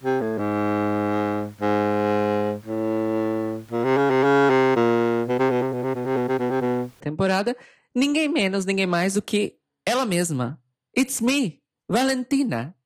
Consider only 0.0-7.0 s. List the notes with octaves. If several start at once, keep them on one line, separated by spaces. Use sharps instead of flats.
C3
A2
G#2
G#2
A2
A#2
C3
C#3
C3
C#3
C3
A#2
B2
C3
B2
C3
B2
C3
B2
C3
B2
C3
B2
C3
B2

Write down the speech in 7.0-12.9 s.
temporada, ninguém menos, ninguém mais do que ela mesma. It's me, Valentina,